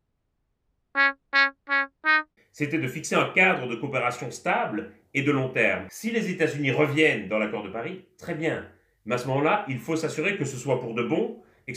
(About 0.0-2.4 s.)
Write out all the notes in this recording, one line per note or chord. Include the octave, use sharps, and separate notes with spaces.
C#4
C#4
C#4
D#4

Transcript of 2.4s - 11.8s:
c'était de fixer un cadre de coopération stable et de long terme. Si les États-Unis reviennent dans l'accord de Paris, très bien. Mais à ce moment-là, il faut s'assurer que ce soit pour de bon et que